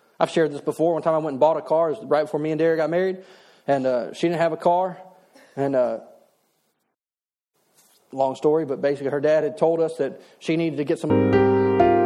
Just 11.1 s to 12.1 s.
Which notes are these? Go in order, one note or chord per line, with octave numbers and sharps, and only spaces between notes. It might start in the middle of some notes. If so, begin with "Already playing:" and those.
Already playing: G#2 G3 C4 A#4
G4
F4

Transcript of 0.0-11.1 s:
I've shared this before. One time I went and bought a car right before me and Derek got married, and uh, she didn't have a car. And uh, long story, but basically her dad had told us that she needed to get some